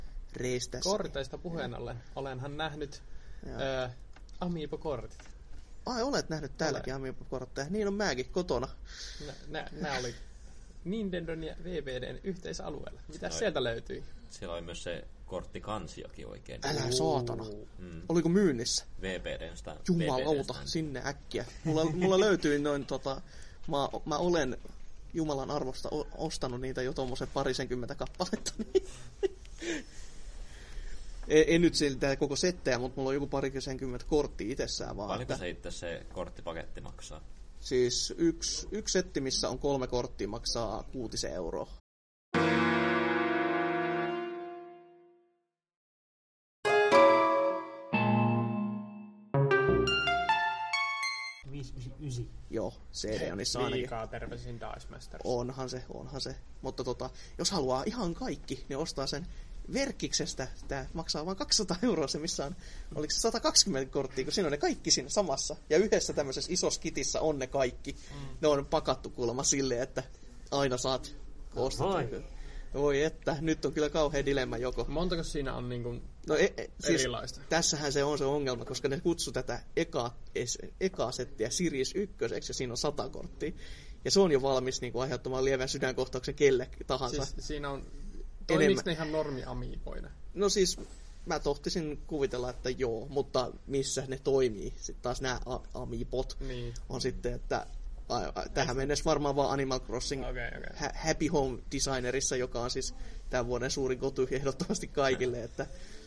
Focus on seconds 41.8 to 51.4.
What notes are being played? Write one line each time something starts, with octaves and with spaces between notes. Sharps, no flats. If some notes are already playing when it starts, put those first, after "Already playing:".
F#2 E3 A#3 F4
G#4 D#5 F5
F#3 E4 D6
A#2 G#3 A5
C#3
G4
B1
F6
F5
A5
C#6
C7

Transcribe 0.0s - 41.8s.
Race tässä. Korteista puheen ollen. Olenhan nähnyt ö, Amiibo-kortit. Ai, olet nähnyt täälläkin Amiibo-kortteja. Niin on mäkin kotona. Nämä oli Nintendon ja VVDn yhteisalueella. Mitä sieltä löytyi? Siellä oli myös se korttikansiokin oikein. Älä saatana. Mm. Oliko myynnissä? VPDn sitä. Jumalauta, sinne äkkiä. Mulla, mulla löytyi noin tota, mä, mä olen Jumalan arvosta o- ostanut niitä jo tuommoisen parisenkymmentä kappaletta. Niin. En, en nyt siltä koko settejä, mutta mulla on joku parisenkymmentä korttia itsessään vaan. Paljonko se itse se korttipaketti maksaa? siis yksi, yksi setti, missä on kolme korttia, maksaa kuutisen euroa.